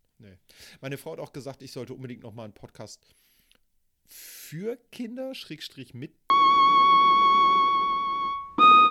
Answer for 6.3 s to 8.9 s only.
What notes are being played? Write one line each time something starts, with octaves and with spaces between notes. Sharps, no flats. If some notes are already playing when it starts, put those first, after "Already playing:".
Already playing: C#6
D#6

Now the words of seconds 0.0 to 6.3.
Nee. Meine Frau hat auch gesagt, ich sollte unbedingt nochmal einen Podcast für Kinder, Schrägstrich mit